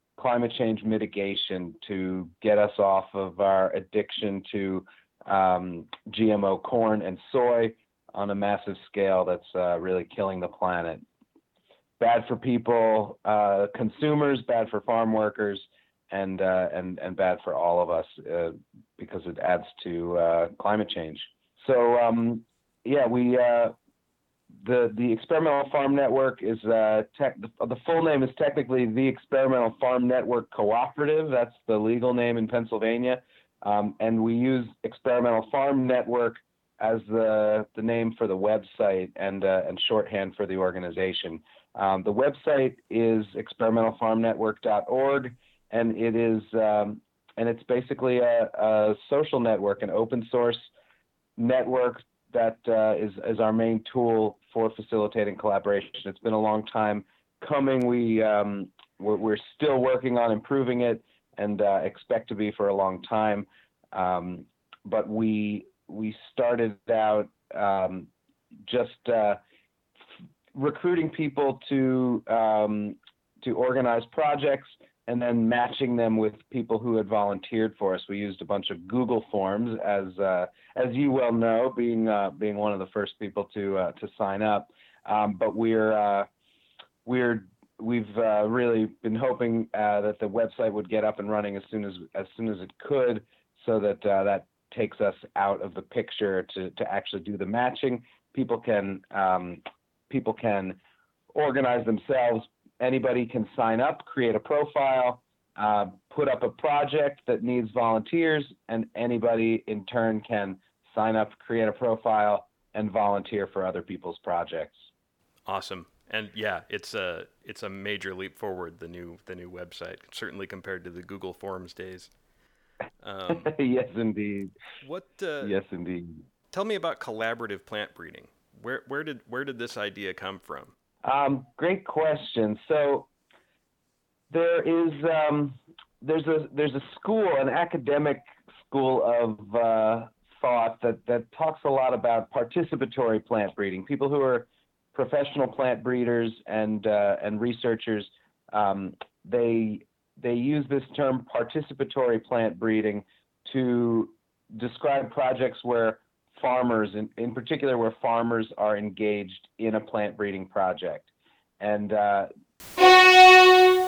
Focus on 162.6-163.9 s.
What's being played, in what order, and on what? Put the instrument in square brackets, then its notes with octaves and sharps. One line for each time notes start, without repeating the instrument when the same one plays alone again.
[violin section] F#4